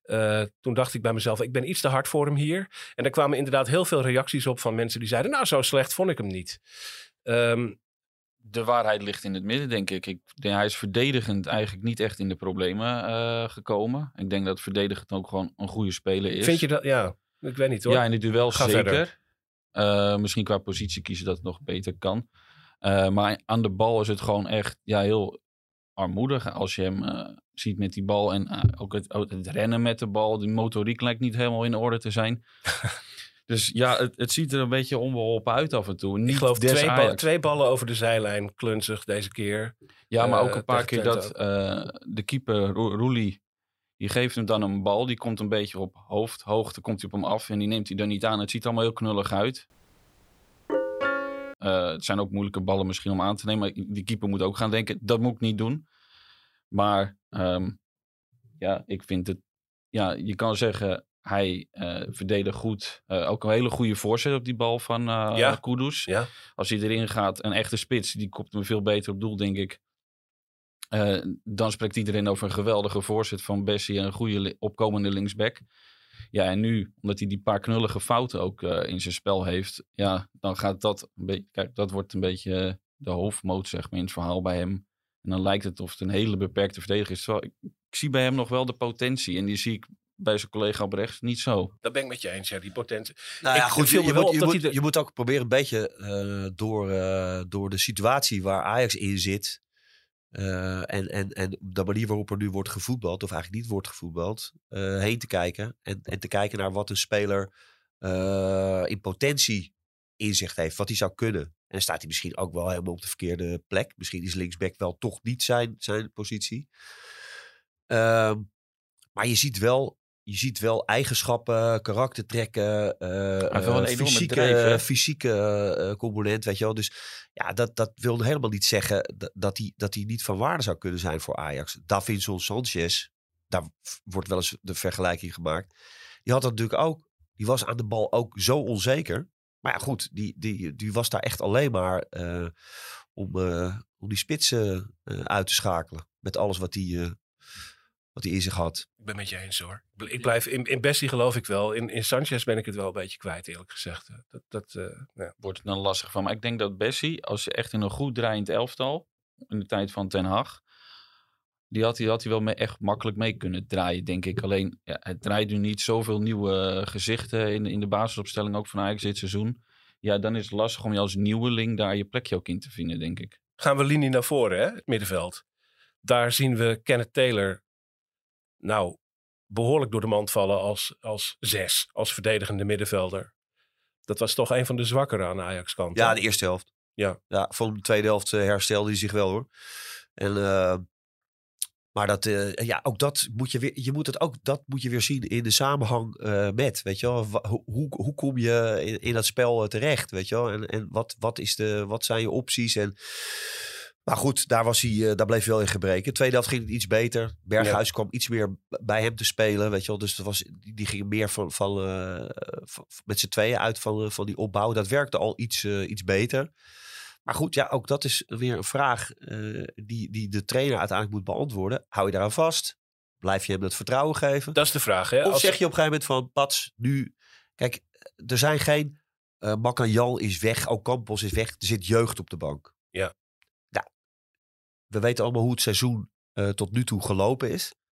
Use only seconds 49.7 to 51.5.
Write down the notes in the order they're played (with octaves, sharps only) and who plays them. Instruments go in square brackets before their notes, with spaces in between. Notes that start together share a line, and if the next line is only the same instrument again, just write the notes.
[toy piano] E4 G#4 C5
[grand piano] C#4 F6 A6